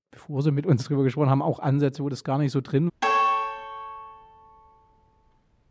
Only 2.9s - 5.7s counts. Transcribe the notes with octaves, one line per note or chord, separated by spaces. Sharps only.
A4 C#5 G5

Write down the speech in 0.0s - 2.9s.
bevor sie mit uns drüber gesprochen haben, auch Ansätze, wo das gar nicht so drin